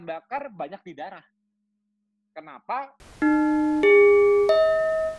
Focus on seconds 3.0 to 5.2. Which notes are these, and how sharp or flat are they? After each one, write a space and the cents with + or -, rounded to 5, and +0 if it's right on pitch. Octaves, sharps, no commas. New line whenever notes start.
D#4 -35
G#4 -35
D#5 +40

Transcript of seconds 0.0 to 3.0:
bakar banyak di darah? Kenapa